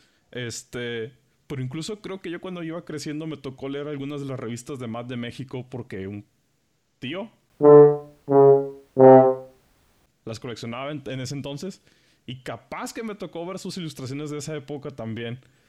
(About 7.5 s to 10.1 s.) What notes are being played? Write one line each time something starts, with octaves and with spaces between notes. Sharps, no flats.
D3
C#3
C3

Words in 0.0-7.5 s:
Este, pero incluso creo que yo cuando iba creciendo me tocó leer algunas de las revistas de Mad de México porque un tío